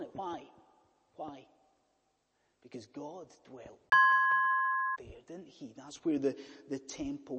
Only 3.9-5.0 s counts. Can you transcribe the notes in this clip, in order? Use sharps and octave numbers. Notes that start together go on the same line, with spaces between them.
C6 G#6
C6
C6